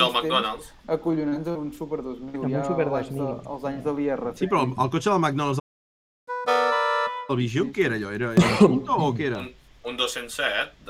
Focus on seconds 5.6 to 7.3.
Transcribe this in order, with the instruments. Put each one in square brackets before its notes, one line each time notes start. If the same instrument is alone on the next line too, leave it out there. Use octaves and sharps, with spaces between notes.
[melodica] B4
[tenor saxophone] B3 [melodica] A#4 D5 E6
[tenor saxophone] B4